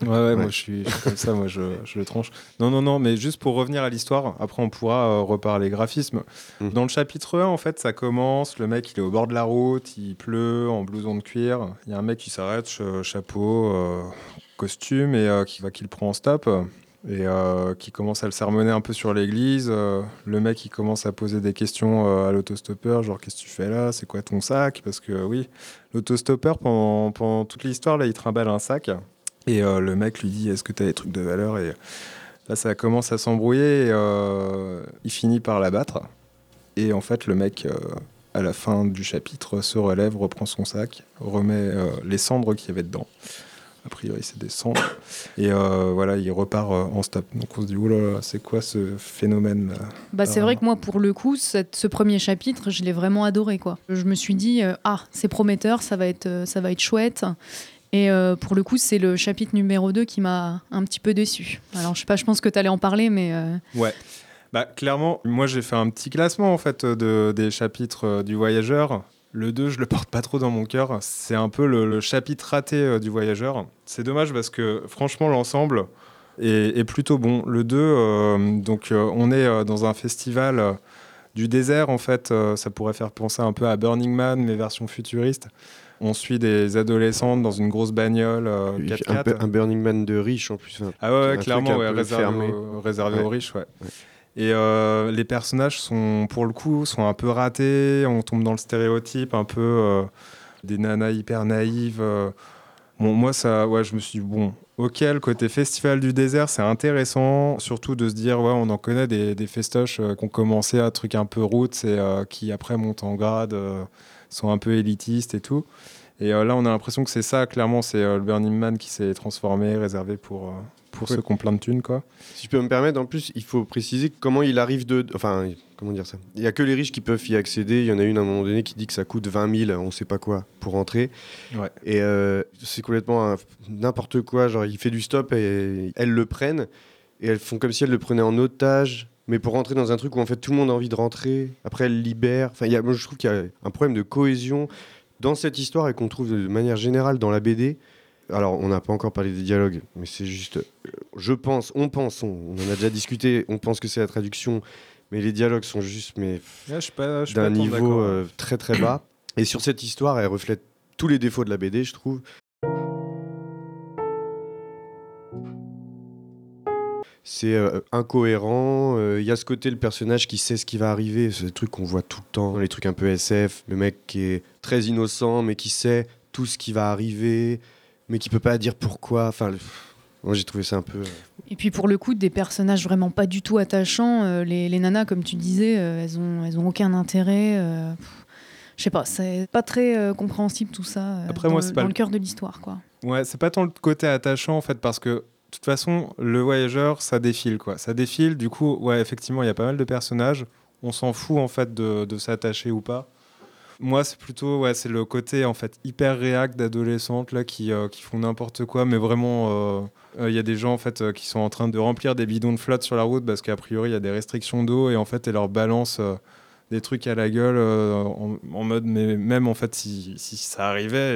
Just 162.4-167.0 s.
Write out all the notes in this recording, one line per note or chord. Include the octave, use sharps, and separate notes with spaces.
C#3 E3 A#4
A4
B2 F#3
G#4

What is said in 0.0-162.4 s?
Ouais, ouais, moi je suis, je suis comme ça, moi je, je le tranche. Non, non, non, mais juste pour revenir à l'histoire, après on pourra euh, reparler graphisme. Mm. Dans le chapitre 1, en fait, ça commence, le mec il est au bord de la route, il pleut, en blouson de cuir. Il y a un mec qui s'arrête, ch- chapeau, euh, costume, et euh, qui va qui le prend en stop. Et euh, qui commence à le sermonner un peu sur l'église. Euh, le mec, il commence à poser des questions euh, à l'autostoppeur, genre qu'est-ce que tu fais là? C'est quoi ton sac? Parce que oui, l'autostoppeur, pendant, pendant toute l'histoire, là, il trimballe un sac. Et le mec lui dit Est-ce que tu as des trucs de valeur? Et là, ça commence à s'embrouiller. Et, il finit par l'abattre. Et en fait, le mec, à la fin du chapitre, se relève, reprend son sac, remet les cendres qu'il y avait dedans. A priori, c'est des cendres. Et euh, voilà, il repart euh, en stop. Donc on se dit Oula, c'est quoi ce phénomène Bah, c'est vrai que moi, pour le coup, cette- ce premier chapitre, je l'ai vraiment adoré. Quoi. Je me suis dit, euh, ah, c'est prometteur, ça va être, euh, ça va être chouette. Et euh, pour le coup, c'est le chapitre numéro 2 qui m'a un petit peu déçu. Alors, je sais pas, je pense que tu allais en parler, mais. euh, Ouais. Bah, clairement, moi j'ai fait un petit classement en fait de, des chapitres euh, du Voyageur. Le 2, je le porte pas trop dans mon cœur. C'est un peu le, le chapitre raté euh, du Voyageur. C'est dommage parce que franchement, l'ensemble est, est plutôt bon. Le 2, euh, donc euh, on est dans un festival du désert en fait. euh, ça pourrait faire penser un peu à Burning Man, mais version futuriste. On suit des adolescentes dans une grosse bagnole euh, Il fait 4x4. Un, Burning Man de riche en plus. Ah ouais, clairement, ouais, réservé, Ouais. aux riches, ouais. Et euh, les personnages sont, pour le coup, sont un peu ratés. On tombe dans le stéréotype un peu euh, des nanas hyper naïves. euh. Moi, ça, ouais, je me suis dit, bon, ok, le côté festival du désert, c'est intéressant. Surtout de se dire, ouais, on en connaît des, festoches euh, qui ont commencé à trucs un peu roots et qui après montent en grade, sont un peu élitistes et tout. Et là, on a l'impression que c'est ça, clairement, c'est le Burning Man qui s'est transformé, réservé pour, pour Ouais. ceux qui ont plein de thunes, quoi. Si je peux me permettre, en plus, il faut préciser comment il arrive de. Enfin, comment dire ça? Il y a que les riches qui peuvent y accéder. Il y en a une à un moment donné qui dit que ça coûte 20 000, on sait pas quoi, pour rentrer. Ouais. Et euh, c'est complètement n'importe quoi. Genre, il fait du stop et elles le prennent. Et elles font comme si elles le prenaient en otage. Mais pour rentrer dans un truc où en fait tout le monde a envie de rentrer. Après, elles libèrent. Enfin, il y a, moi, je trouve qu'il y a un problème de cohésion dans cette histoire et qu'on trouve de manière générale dans la BD. Alors, on n'a pas encore parlé des dialogues, mais c'est juste. euh, Je pense, on pense, on, on en a déjà discuté, on pense que c'est la traduction, mais les dialogues sont juste mais Ouais, pas d'un niveau euh, très très bas. Et sur cette histoire, elle reflète tous les défauts de la BD, je trouve.